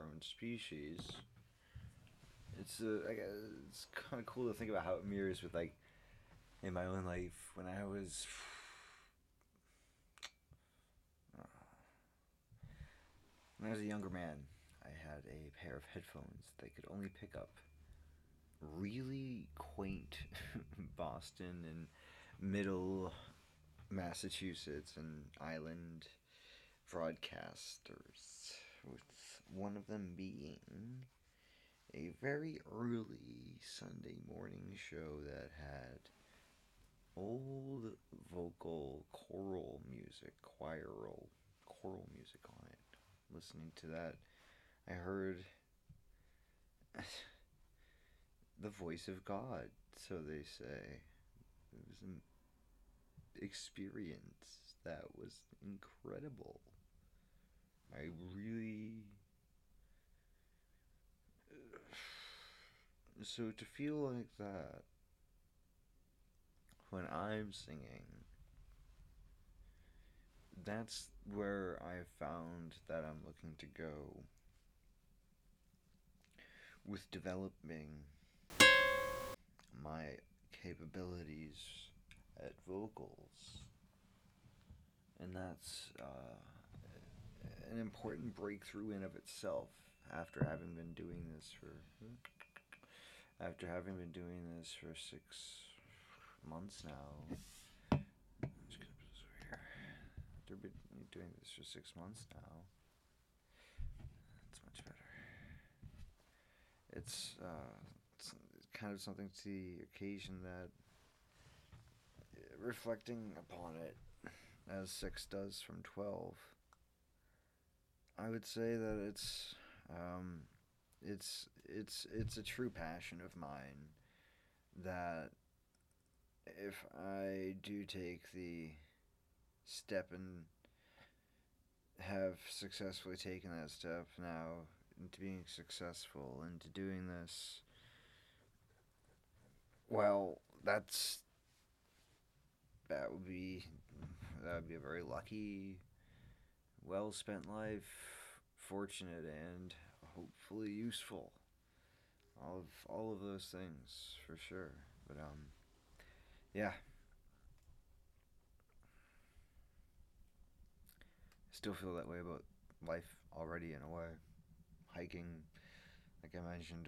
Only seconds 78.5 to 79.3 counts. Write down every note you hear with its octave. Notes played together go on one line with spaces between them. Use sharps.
C5 C#5